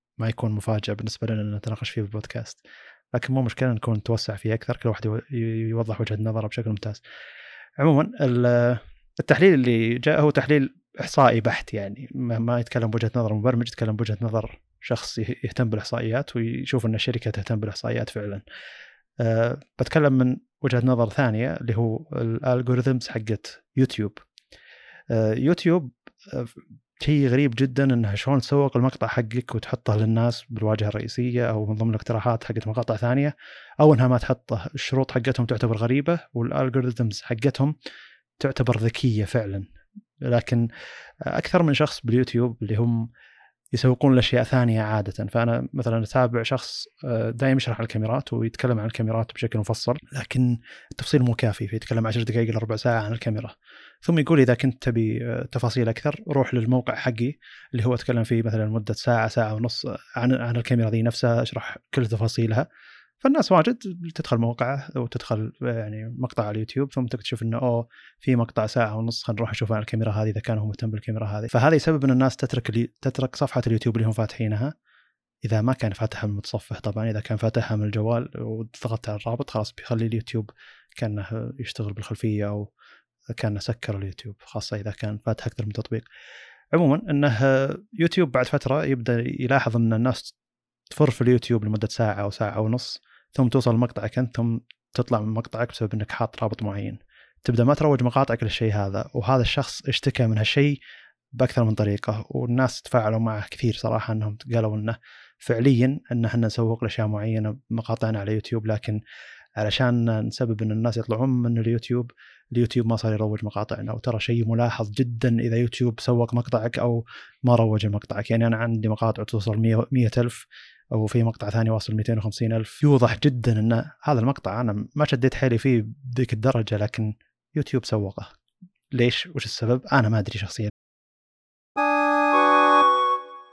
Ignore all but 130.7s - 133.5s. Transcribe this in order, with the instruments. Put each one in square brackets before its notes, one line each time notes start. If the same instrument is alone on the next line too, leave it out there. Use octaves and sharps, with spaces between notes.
[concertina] D4 G#5 D#6
[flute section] F#4 B4 C#6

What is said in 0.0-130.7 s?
ما يكون مفاجأة بالنسبة لنا إن نتناقش فيه بالبودكاست لكن مو مشكلة نكون نتوسع فيه أكثر كل واحد يوضح وجهة نظره بشكل ممتاز عموما التحليل اللي جاء هو تحليل إحصائي بحت يعني ما يتكلم بوجهة نظر مبرمج يتكلم بوجهة نظر شخص يهتم بالإحصائيات ويشوف إن الشركة تهتم بالإحصائيات فعلا. أه بتكلم من وجهة نظر ثانية اللي هو ال algorithms حقت يوتيوب. أه يوتيوب أه شيء غريب جدا إنها شلون تسوق المقطع حقك وتحطه للناس بالواجهة الرئيسية أو من ضمن الاقتراحات حقت مقاطع ثانية أو إنها ما تحطه الشروط حقتهم تعتبر غريبة وال algorithms حقتهم تعتبر ذكية فعلا. لكن أكثر من شخص باليوتيوب اللي هم يسوقون لأشياء ثانية عادة. فأنا مثلا أتابع شخص آه، دائما يشرح عن الكاميرات ويتكلم عن الكاميرات بشكل مفصل لكن التفصيل مو كافي فيتكلم 10 دقائق إلى ربع ساعة عن الكاميرا. ثم يقول إذا كنت تبي آه، تفاصيل أكثر روح للموقع حقي اللي هو أتكلم فيه مثلا مدة ساعة ساعة ونص عن عن الكاميرا ذي نفسها أشرح كل تفاصيلها. فالناس واجد تدخل موقعه وتدخل يعني مقطع على اليوتيوب ثم تكتشف إنه أوه في مقطع ساعة ونص خلينا نروح نشوف الكاميرا هذه إذا كان هو مهتم بالكاميرا هذه. فهذا يسبب إن الناس تترك اللي تترك صفحة اليوتيوب اللي هم فاتحينها إذا ما كان فاتحها من المتصفح طبعا إذا كان فاتحها من الجوال وضغطت على الرابط خلاص بيخلي اليوتيوب كأنه يشتغل بالخلفية أو كأنه سكر اليوتيوب خاصة إذا كان فاتح أكثر من تطبيق. عموما إنه يوتيوب بعد فترة يبدأ يلاحظ إن الناس تفر في اليوتيوب لمدة ساعة أو ساعة ونص ثم توصل لمقطعك أنت ثم تطلع من مقطعك بسبب إنك حاط رابط معين. تبدأ ما تروج مقاطعك للشيء هذا وهذا الشخص اشتكى من هالشيء بأكثر من طريقة والناس تفاعلوا معه كثير صراحة إنهم قالوا إنه فعليا إن إحنا نسوق لأشياء معينة مقاطعنا على يوتيوب لكن علشان نسبب إن الناس يطلعون من اليوتيوب اليوتيوب ما صار يروج مقاطعنا. وترى شيء ملاحظ جدا إذا يوتيوب سوق مقطعك أو ما روج مقطعك. يعني أنا عندي مقاطع توصل 100 ألف أو في مقطع ثاني واصل 250 ألف. يوضح جدا إن هذا المقطع أنا ما شديت حيلي فيه بذيك الدرجة لكن يوتيوب سوقه. ليش؟ وش السبب؟ أنا ما أدري شخصيا.